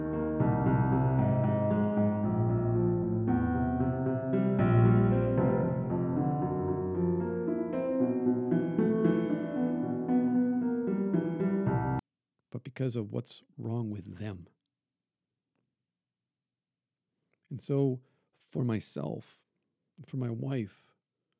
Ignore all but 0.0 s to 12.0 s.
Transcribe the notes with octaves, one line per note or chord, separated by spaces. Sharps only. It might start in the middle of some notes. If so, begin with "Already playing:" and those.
Already playing: D#2 D#3
A#3
C2
C2
C3
G#2
G#2
G#3
G#2
A#1
A#1
F3
A2
E2
C3
C3
C3
G3
A#1
G3
C4
F1
F1
F2
D3
F#2
F#2
F3
A#3
E4
C4
B2
B2
E3
A3
E3
D4
B3
B2
B3
B3
A#3
G3
E3
G3
C2